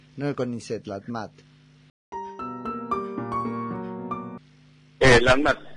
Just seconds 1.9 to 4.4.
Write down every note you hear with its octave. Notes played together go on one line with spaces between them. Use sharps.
G3 A#5
B2 E6
A#3 E6
G3 D6
A#2
C#6
A#3
F#3
B2
D6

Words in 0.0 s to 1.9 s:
no el CONICET, la ATMAT.